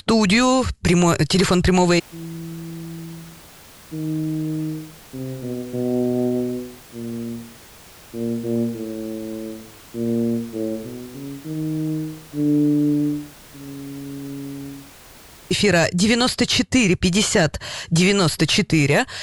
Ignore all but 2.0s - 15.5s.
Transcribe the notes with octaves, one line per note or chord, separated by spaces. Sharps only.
E3
D#3
C3
B2
B2
A#2
A#2
A#2
A2
A#2
A2
B2
C#3
D#3
D3
C#3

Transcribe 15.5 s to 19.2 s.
эфира 94 50 94.